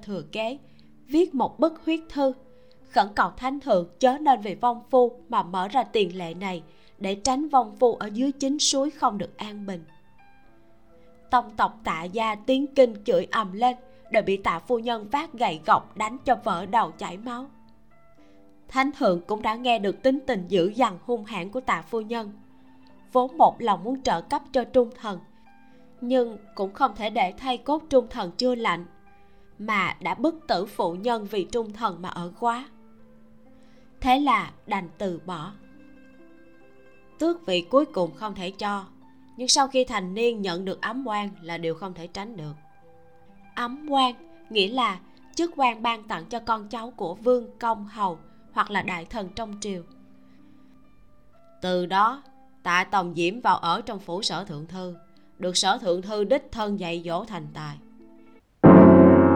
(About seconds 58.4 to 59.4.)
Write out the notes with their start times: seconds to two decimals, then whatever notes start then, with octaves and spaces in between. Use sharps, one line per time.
58.64 F#2 E3 A3 C4